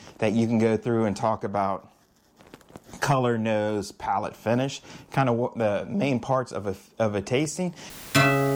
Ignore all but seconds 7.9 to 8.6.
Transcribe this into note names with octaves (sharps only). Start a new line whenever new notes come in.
C#3 E5